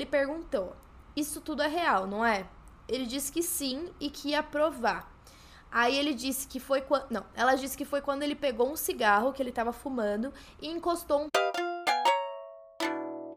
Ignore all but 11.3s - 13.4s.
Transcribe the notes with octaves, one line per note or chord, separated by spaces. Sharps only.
G4 B4 D#5 F5
F4 F5
B3 F5 G5 G#5
C#5 E5 A#5
B2 D4 E4